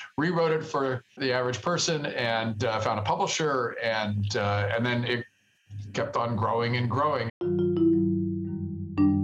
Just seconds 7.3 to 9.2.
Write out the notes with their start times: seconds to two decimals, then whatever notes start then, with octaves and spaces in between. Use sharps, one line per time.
7.41 G2 D#3 F#3 F4
7.59 F4
7.77 E4
7.94 G2 D#3 F#3
8.45 F#2 D#3 G3
8.98 F#2 D#3 G3 D4